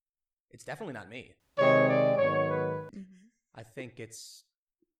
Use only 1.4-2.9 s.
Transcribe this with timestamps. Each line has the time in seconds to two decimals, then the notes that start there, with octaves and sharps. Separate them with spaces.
1.58 C3 D#3 G#3 C4 C#5
1.88 D5
2.18 G#2 D#3 F#3 B3 C#5
2.48 B4